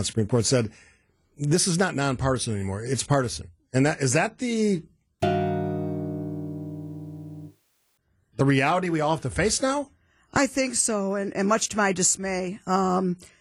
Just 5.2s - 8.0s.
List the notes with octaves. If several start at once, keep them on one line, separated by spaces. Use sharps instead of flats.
G2 D#3 F#4 D#5 F5